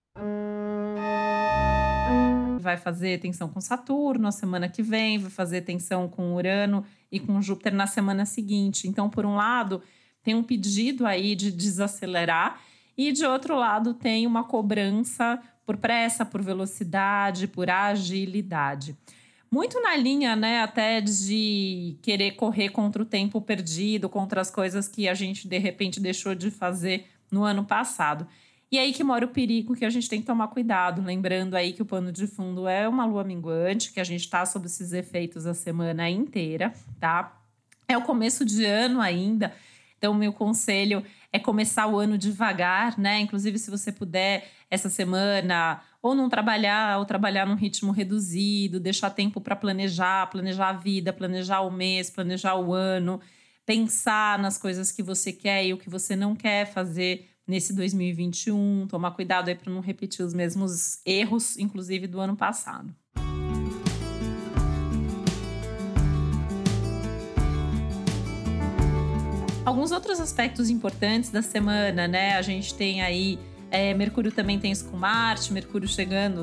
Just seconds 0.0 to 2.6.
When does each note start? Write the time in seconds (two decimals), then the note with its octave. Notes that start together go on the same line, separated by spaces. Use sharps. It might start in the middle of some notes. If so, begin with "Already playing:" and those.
0.17 G#3
1.00 D#5 A5
1.51 C2
2.06 B3